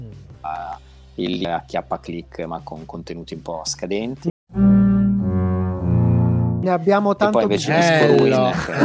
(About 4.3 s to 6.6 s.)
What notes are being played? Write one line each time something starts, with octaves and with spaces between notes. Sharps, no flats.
A#1 G3
F#2
F2 A#2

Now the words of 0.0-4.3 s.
a il a chiappa click ma con contenuti un po' scadenti.